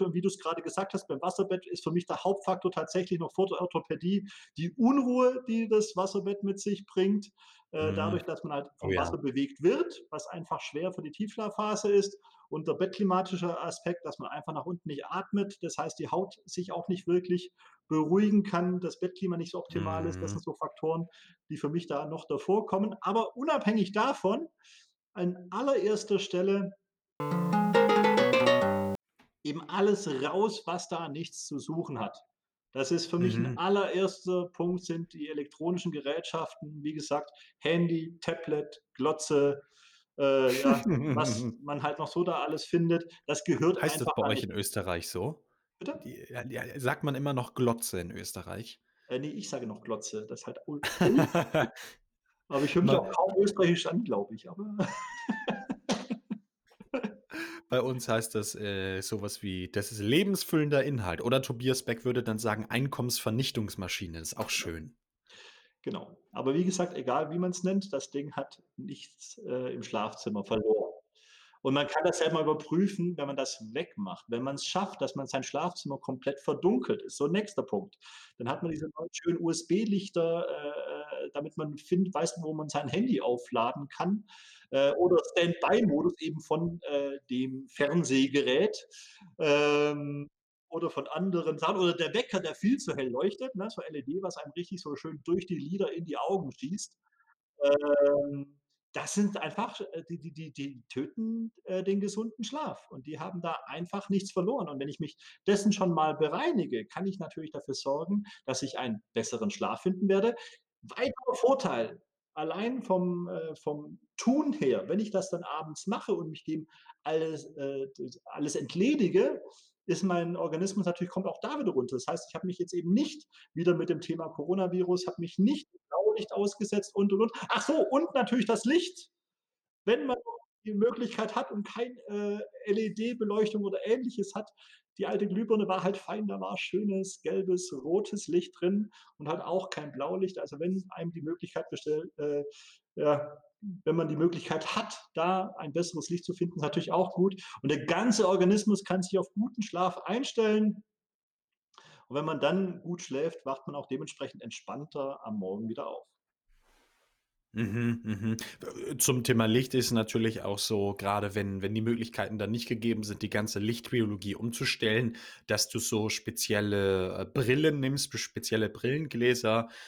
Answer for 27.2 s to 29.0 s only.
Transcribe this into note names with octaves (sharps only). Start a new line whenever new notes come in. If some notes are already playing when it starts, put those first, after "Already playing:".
Already playing: D3 B4
F3
G#3
G#3 A#4 C5
G#4 A#4
G#3
A4 B4
B2 B4 C#5
C5 D5
B2
C#5 D#5
G2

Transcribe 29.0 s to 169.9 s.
eben alles raus, was da nichts zu suchen hat. Das ist für mich mhm. ein allererster Punkt, sind die elektronischen Gerätschaften, wie gesagt, Handy, Tablet, Glotze, äh, ja, was man halt noch so da alles findet. Das gehört heißt einfach. Heißt das bei euch in Österreich so? Bitte? Die, ja, sagt man immer noch Glotze in Österreich? Äh, nee, ich sage noch Glotze. Das ist halt. aber ich höre mich auch kaum österreichisch an, glaube ich. Aber Bei uns heißt das äh, sowas wie, das ist lebensfüllender Inhalt. Oder Tobias Beck würde dann sagen, Einkommensvernichtungsmaschine. Ist auch schön. Genau. Aber wie gesagt, egal wie man es nennt, das Ding hat nichts äh, im Schlafzimmer verloren. Und man kann das selber überprüfen, wenn man das wegmacht. Wenn man es schafft, dass man sein Schlafzimmer komplett verdunkelt, ist so ein nächster Punkt. Dann hat man diese schönen USB-Lichter, äh, damit man findet, weiß, wo man sein Handy aufladen kann. Äh, oder Standby-Modus eben von äh, dem Fernsehgerät. Ähm, oder von anderen Sachen, oder der Wecker, der viel zu hell leuchtet, ne, so LED, was einem richtig so schön durch die Lider in die Augen schießt. Ähm, das sind einfach, äh, die, die, die, die töten äh, den gesunden Schlaf und die haben da einfach nichts verloren. Und wenn ich mich dessen schon mal bereinige, kann ich natürlich dafür sorgen, dass ich einen besseren Schlaf finden werde. Weiterer Vorteil, allein vom, äh, vom Tun her, wenn ich das dann abends mache und mich dem alles, äh, alles entledige, ist mein Organismus natürlich, kommt auch da wieder runter. Das heißt, ich habe mich jetzt eben nicht wieder mit dem Thema Coronavirus, habe mich nicht Blaulicht ausgesetzt und und und. Ach so, und natürlich das Licht. Wenn man die Möglichkeit hat und kein äh, LED-Beleuchtung oder ähnliches hat, die alte Glühbirne war halt fein, da war schönes, gelbes, rotes Licht drin und halt auch kein Blaulicht. Also wenn einem die Möglichkeit bestellt, äh, ja, wenn man die Möglichkeit hat, da ein besseres Licht zu finden, ist natürlich auch gut. Und der ganze Organismus kann sich auf guten Schlaf einstellen. Und wenn man dann gut schläft, wacht man auch dementsprechend entspannter am Morgen wieder auf. Mhm, mhm. Zum Thema Licht ist natürlich auch so, gerade wenn, wenn die Möglichkeiten dann nicht gegeben sind, die ganze Lichtbiologie umzustellen, dass du so spezielle äh, Brillen nimmst, spezielle Brillengläser.